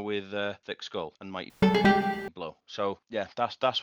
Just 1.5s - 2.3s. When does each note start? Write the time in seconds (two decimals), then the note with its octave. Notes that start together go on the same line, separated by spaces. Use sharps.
1.62 G3 A4
1.74 G#4
1.84 G#3 G4